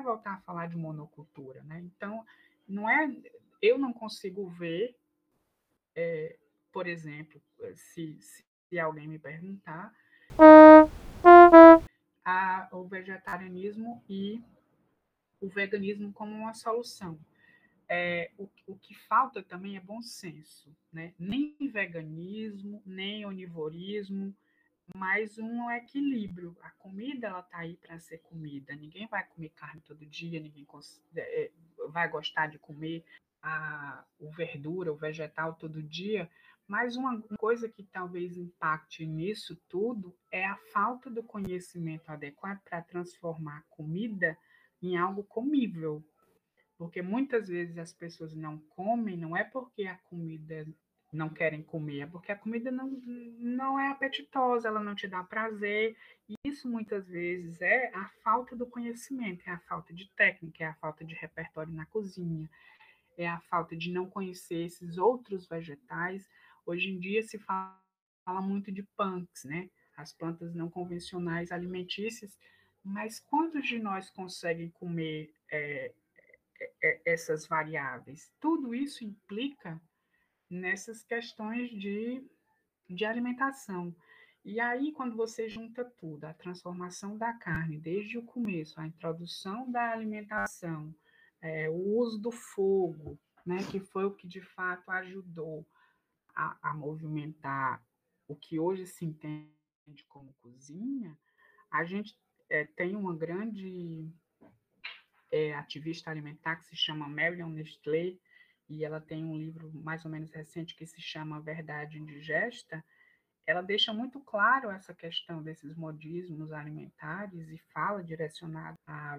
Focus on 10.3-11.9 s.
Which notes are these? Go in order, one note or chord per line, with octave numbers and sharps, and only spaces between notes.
D#4
F4
E4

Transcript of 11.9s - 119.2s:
a, o vegetarianismo e o veganismo como uma solução. É, o, o que falta também é bom senso, né? Nem veganismo, nem onivorismo, mas um equilíbrio. A comida ela tá aí para ser comida. Ninguém vai comer carne todo dia, ninguém é, vai gostar de comer a o verdura, o vegetal todo dia. Mas uma coisa que talvez impacte nisso tudo é a falta do conhecimento adequado para transformar a comida em algo comível. Porque muitas vezes as pessoas não comem, não é porque a comida não querem comer, é porque a comida não, não é apetitosa, ela não te dá prazer. E isso muitas vezes é a falta do conhecimento, é a falta de técnica, é a falta de repertório na cozinha, é a falta de não conhecer esses outros vegetais. Hoje em dia se fala muito de punks, né? As plantas não convencionais alimentícias Mas quantos de nós conseguem comer é, é, é, essas variáveis? Tudo isso implica nessas questões de, de alimentação. E aí, quando você junta tudo, a transformação da carne desde o começo, a introdução da alimentação, é, o uso do fogo, né, que foi o que de fato ajudou a, a movimentar o que hoje se entende como cozinha, a gente é, tem uma grande é, ativista alimentar que se chama Marion Nestlé, e ela tem um livro mais ou menos recente que se chama Verdade Indigesta, ela deixa muito claro essa questão desses modismos alimentares e fala direcionado a